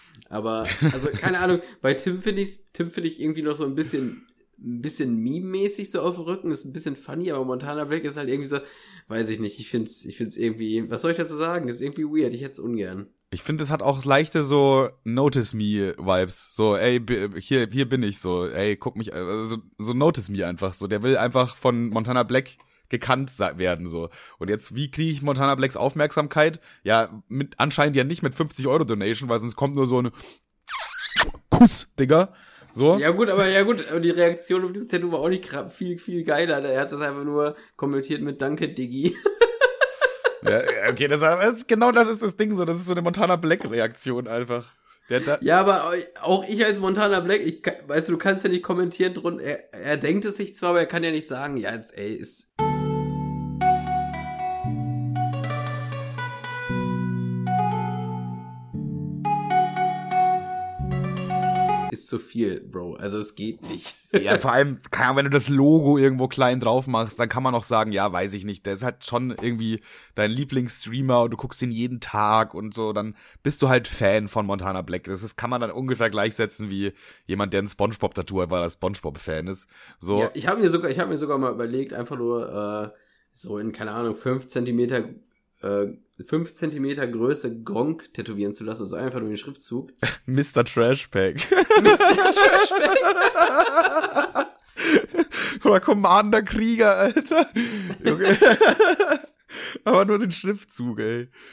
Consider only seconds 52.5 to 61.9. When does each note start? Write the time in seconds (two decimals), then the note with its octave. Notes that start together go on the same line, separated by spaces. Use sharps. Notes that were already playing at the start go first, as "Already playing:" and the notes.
52.59 D2 D3 F#3 B3 A4
53.61 F#4
53.87 F#4
54.13 E4
54.39 F#4
54.64 B2 A3 D4
55.16 F#4
55.33 C#5
55.44 E5
55.50 D5
55.66 D5
55.92 C#5
56.18 B4
56.44 B4
56.69 B2 F#3 B3
57.47 F#4
57.58 G#4
57.71 A4
58.73 F#2 D3 A3
59.25 G#4
59.50 F#4
59.76 F#4
60.11 F#4
60.79 C#2 C#3 F#3
60.91 C#5 E5
61.04 D5
61.17 C#5
61.30 F#4
61.42 F#4
61.55 F#4
61.68 G#4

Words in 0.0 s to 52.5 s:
Aber, also keine Ahnung, bei Tim finde ich, Tim finde ich irgendwie noch so ein bisschen ein bisschen meme-mäßig so auf dem Rücken, ist ein bisschen funny, aber Montana Black ist halt irgendwie so, weiß ich nicht, ich find's, ich find's irgendwie, was soll ich dazu sagen? ist irgendwie weird, ich hätte es ungern. Ich finde, es hat auch leichte so Notice Me Vibes. So, ey, hier, hier bin ich so, ey, guck mich, also, so Notice Me einfach so. Der will einfach von Montana Black gekannt werden so. Und jetzt, wie kriege ich Montana Blacks Aufmerksamkeit? Ja, mit anscheinend ja nicht mit 50 Euro Donation, weil sonst kommt nur so eine Kuss, Digga. So. Ja gut, aber ja gut, aber die Reaktion auf dieses Tattoo war auch nicht viel, viel geiler. Er hat das einfach nur kommentiert mit Danke, Diggi. ja, okay, das, ist, genau das ist das Ding so. Das ist so eine Montana Black Reaktion einfach ja, aber auch ich als Montana Black, ich, weißt du, du kannst ja nicht kommentieren drunter. Er, er denkt es sich zwar, aber er kann ja nicht sagen, ja, ey, ist,